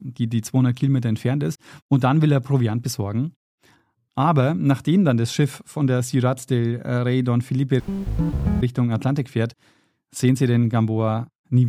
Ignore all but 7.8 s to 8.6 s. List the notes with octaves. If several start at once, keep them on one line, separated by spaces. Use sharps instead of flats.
G3
G#1
E3 D4
E1 C#2
B1 E2 F3 G#3